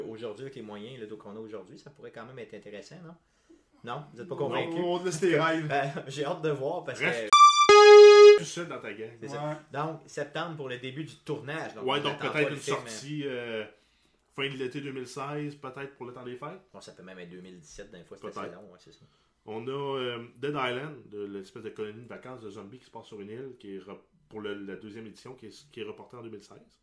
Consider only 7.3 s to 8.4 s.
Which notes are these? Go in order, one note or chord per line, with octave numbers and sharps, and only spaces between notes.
D6
G#4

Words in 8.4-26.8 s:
tout seul dans ta gang. c'est Ouais. ça. Donc, septembre pour le début du tournage. Donc, Ouais, on donc peut-être le une film, sortie euh, fin de l'été 2016, peut-être pour le temps des fêtes. Bon, ça peut même être 2017, d'un fois, c'est assez long, ouais, c'est ça. On a euh, Dead Island, de l'espèce de colonie de vacances de zombies qui se passe sur une île, qui est pour le- la deuxième édition, qui est, qui est reportée en 2016.